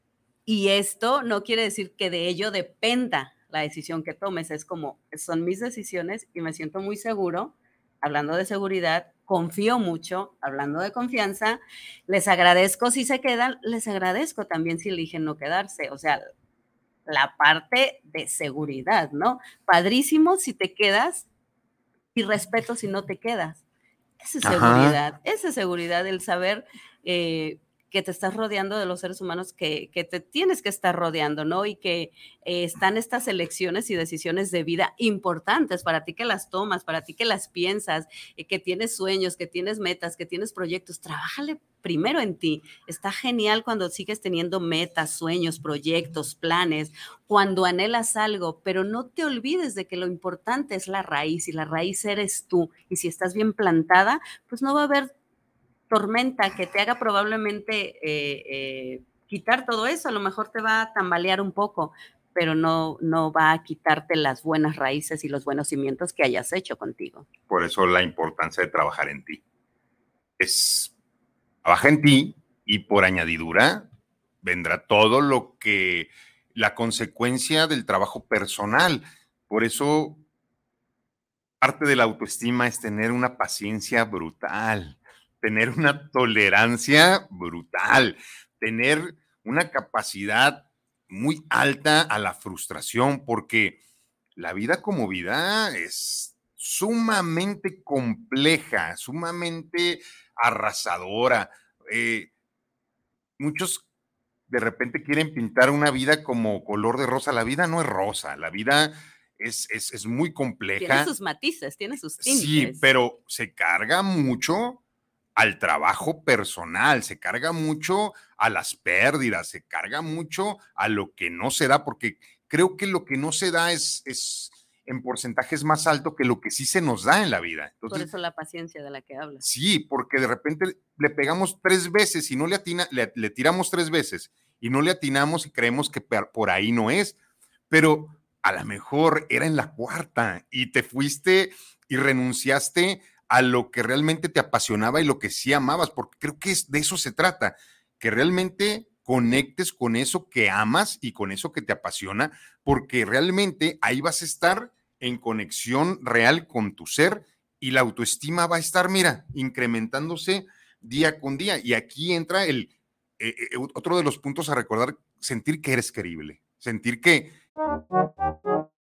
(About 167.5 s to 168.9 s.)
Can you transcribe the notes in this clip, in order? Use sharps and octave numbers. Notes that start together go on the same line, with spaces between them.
D#4
D#2 D4
D#3 F#3 F#4
D#2 G4
D#3 F#3 G#4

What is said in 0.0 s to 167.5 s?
Y esto no quiere decir que de ello dependa la decisión que tomes, es como, son mis decisiones y me siento muy seguro, hablando de seguridad, confío mucho, hablando de confianza, les agradezco si se quedan, les agradezco también si eligen no quedarse, o sea, la parte de seguridad, ¿no? Padrísimo si te quedas y respeto si no te quedas. Esa es seguridad, esa es seguridad, el saber eh, que te estás rodeando de los seres humanos que, que te tienes que estar rodeando, ¿no? Y que eh, están estas elecciones y decisiones de vida importantes para ti que las tomas, para ti que las piensas, eh, que tienes sueños, que tienes metas, que tienes proyectos. Trabájale primero en ti. Está genial cuando sigues teniendo metas, sueños, proyectos, planes, cuando anhelas algo, pero no te olvides de que lo importante es la raíz y la raíz eres tú. Y si estás bien plantada, pues no va a haber tormenta que te haga probablemente eh, eh, quitar todo eso, a lo mejor te va a tambalear un poco, pero no, no va a quitarte las buenas raíces y los buenos cimientos que hayas hecho contigo. Por eso la importancia de trabajar en ti. Es, trabaja en ti y por añadidura vendrá todo lo que, la consecuencia del trabajo personal. Por eso, parte de la autoestima es tener una paciencia brutal tener una tolerancia brutal, tener una capacidad muy alta a la frustración, porque la vida como vida es sumamente compleja, sumamente arrasadora. Eh, muchos de repente quieren pintar una vida como color de rosa. La vida no es rosa, la vida es, es, es muy compleja. Tiene sus matices, tiene sus tintes. Sí, pero se carga mucho al trabajo personal, se carga mucho a las pérdidas, se carga mucho a lo que no se da, porque creo que lo que no se da es, es en porcentajes más alto que lo que sí se nos da en la vida. Entonces, Por eso la paciencia de la que hablas. Sí, porque de repente le pegamos tres veces y no le atina, le, le tiramos tres veces y no le atinamos y creemos que por ahí no es, pero a lo mejor era en la cuarta y te fuiste y renunciaste a lo que realmente te apasionaba y lo que sí amabas, porque creo que es, de eso se trata, que realmente conectes con eso que amas y con eso que te apasiona, porque realmente ahí vas a estar en conexión real con tu ser y la autoestima va a estar, mira, incrementándose día con día. Y aquí entra el eh, eh, otro de los puntos a recordar, sentir que eres querible, sentir que,